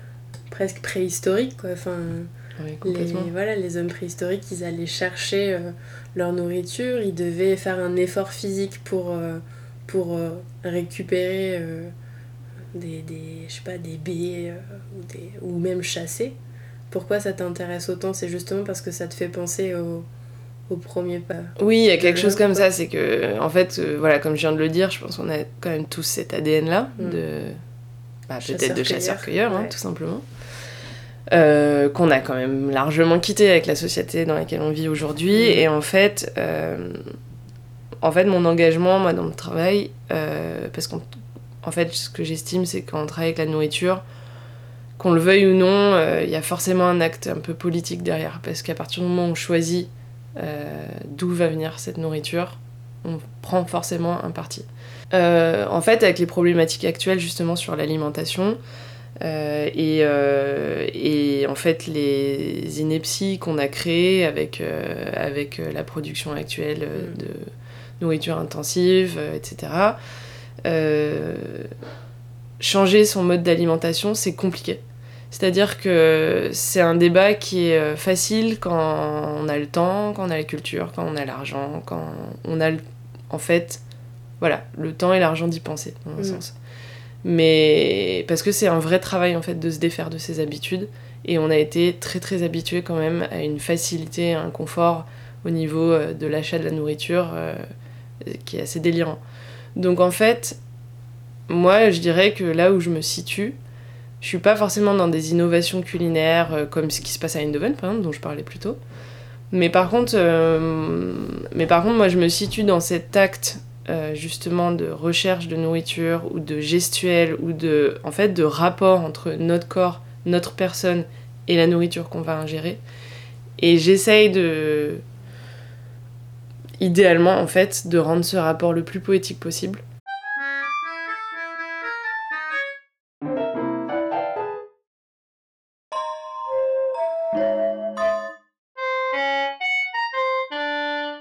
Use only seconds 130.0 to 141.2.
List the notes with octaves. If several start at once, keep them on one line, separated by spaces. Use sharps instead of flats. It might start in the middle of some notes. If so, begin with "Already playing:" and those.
G5
G#5
C#4
D6
E4
A4
E4
E4
A#4
A5
D#4
C#5
D3 C4
A#4 E5
C3 A#3 E4
E4 D5 F#5
B4 D5 E5 F5 G5 A5
G#4 B4 A5
D#5 A#5 C6
C5
E5 A#5
G#3 D#4 C#5
E5 C6 D#6 A6
C5
C#4
F#5
A#5
C5
D4